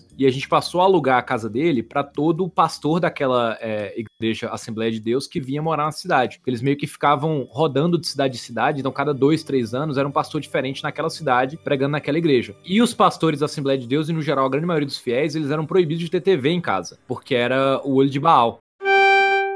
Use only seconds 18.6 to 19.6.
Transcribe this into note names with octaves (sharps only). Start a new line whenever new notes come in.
G4 G5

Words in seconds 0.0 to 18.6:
e a gente passou a alugar a casa dele para todo o pastor daquela é, igreja Assembleia de Deus que vinha morar na cidade. Eles meio que ficavam rodando de cidade em cidade, então cada dois, três anos era um pastor diferente naquela cidade pregando naquela igreja. E os pastores da Assembleia de Deus e no geral a grande maioria dos fiéis eles eram proibidos de ter TV em casa porque era o olho de Baal.